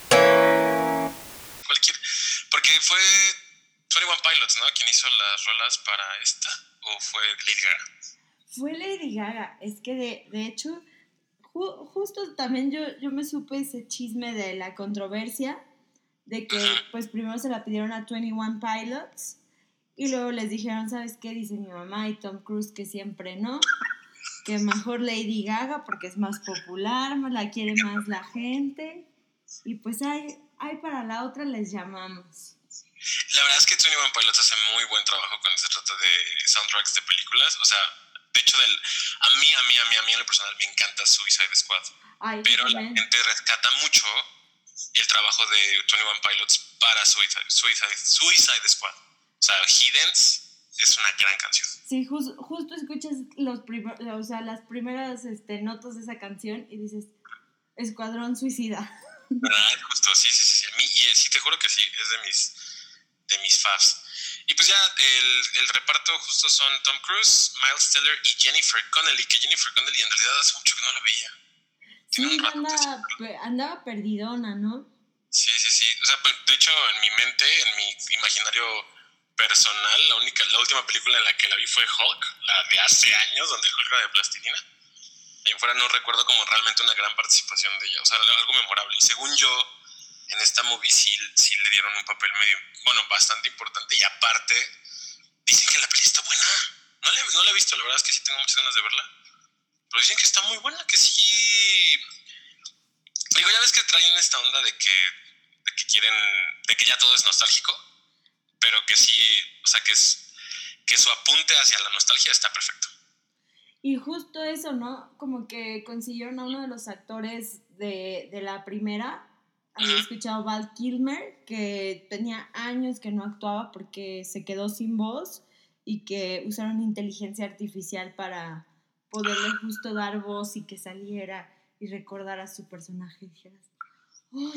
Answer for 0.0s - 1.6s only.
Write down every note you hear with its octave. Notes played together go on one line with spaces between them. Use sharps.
E3 A#3 C#4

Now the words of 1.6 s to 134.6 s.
cualquier. Porque fue 21 Pilots, ¿no? Quien hizo las rolas para esta. ¿O fue Lady Gaga? Fue Lady Gaga, es que de, de hecho, ju- justo también yo, yo me supe ese chisme de la controversia, de que pues primero se la pidieron a 21 Pilots y luego les dijeron, ¿sabes qué? Dice mi mamá y Tom Cruise que siempre no, que mejor Lady Gaga porque es más popular, más la quiere más la gente y pues ahí, ahí para la otra les llamamos. La verdad es que 21 Pilots hace muy buen trabajo cuando se trata de soundtracks de películas. O sea, de hecho, del, a mí, a mí, a mí, a mí en lo personal me encanta Suicide Squad. Ay, Pero la gente rescata mucho el trabajo de 21 Pilots para Suicide, Suicide, Suicide Squad. O sea, Hiddens es una gran canción. Sí, jus- justo escuchas los primer- o sea, las primeras este, notas de esa canción y dices, Escuadrón Suicida. ¿Verdad? Justo, sí, sí, sí. A mí, y eh, sí, te juro que sí, es de mis, de mis faves. Y pues ya el, el reparto justo son Tom Cruise, Miles Teller y Jennifer Connelly, que Jennifer Connelly en realidad hace mucho que no la veía. Sí, un rato que anda, pe- andaba perdidona, ¿no? Sí, sí, sí. O sea, pues, de hecho, en mi mente, en mi imaginario personal, la única, la última película en la que la vi fue Hulk, la de hace años, donde Hulk era de plastilina. En fuera no recuerdo como realmente una gran participación de ella, o sea, algo memorable. Y según yo, en esta movie sí, sí le dieron un papel medio, bueno, bastante importante. Y aparte, dicen que la peli está buena. No la, no la he visto, la verdad es que sí tengo muchas ganas de verla. Pero dicen que está muy buena, que sí. Digo, ya ves que traen esta onda de que, de que quieren, de que ya todo es nostálgico, pero que sí, o sea, que, es, que su apunte hacia la nostalgia está perfecto. Y justo eso, ¿no? Como que consiguieron a uno de los actores de, de la primera. Había Ujú. escuchado Val Kilmer, que tenía años que no actuaba porque se quedó sin voz y que usaron inteligencia artificial para poderle justo dar voz y que saliera y recordara a su personaje. Y dijeras, oh,